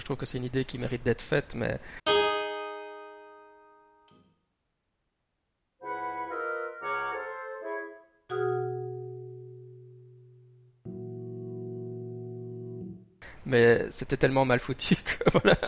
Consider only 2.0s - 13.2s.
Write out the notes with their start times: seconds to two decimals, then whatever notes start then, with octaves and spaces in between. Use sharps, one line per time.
2.07 D#4 G#4
5.82 C#2 E4 B4 C5 F#5 B5
6.30 F4 A#4 B4 D#5 E6 F6
6.82 C#2 C#5 F#5 A#5 D6 F6
7.12 A4 C5
7.62 E4 G#4 C#5
8.29 B2 F#4 G#4 F#5 D#6 F6
10.85 A#2 E3 F#3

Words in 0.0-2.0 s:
trouve que c'est une idée qui mérite d'être faite, mais,